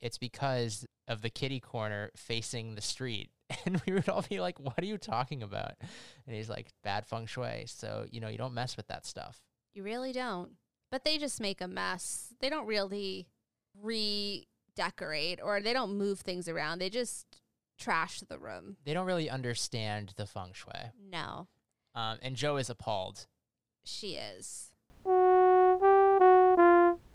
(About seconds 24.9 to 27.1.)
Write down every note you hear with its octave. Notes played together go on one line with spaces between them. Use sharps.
F#4
G4
F#4
F4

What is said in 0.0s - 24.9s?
it's because of the kitty corner facing the street. And we would all be like, what are you talking about? And he's like, bad feng shui. So, you know, you don't mess with that stuff. You really don't. But they just make a mess. They don't really redecorate or they don't move things around. They just trash the room. They don't really understand the feng shui. No, Um, and Jo is appalled. she is.